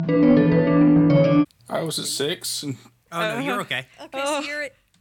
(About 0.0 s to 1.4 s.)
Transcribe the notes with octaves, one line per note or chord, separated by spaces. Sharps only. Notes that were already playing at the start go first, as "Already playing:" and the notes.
Already playing: E3
D4 B4
B3 C#5
E3 A4
E3 B4
D4
B3
E3
D3 C#5
D4 D5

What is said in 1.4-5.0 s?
I was at six. and Oh no, you're okay. Okay, Oh. so you're at